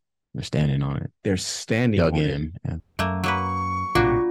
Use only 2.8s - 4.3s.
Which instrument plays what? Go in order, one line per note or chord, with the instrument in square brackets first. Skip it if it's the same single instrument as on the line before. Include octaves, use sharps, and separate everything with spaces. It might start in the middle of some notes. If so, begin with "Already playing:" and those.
[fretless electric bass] F#2 [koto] A3 A#3
[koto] F#3 A#3 B4 [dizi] C#6
[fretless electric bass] A#1 A2 C3 [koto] A#3 D4 F#4 [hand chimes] F4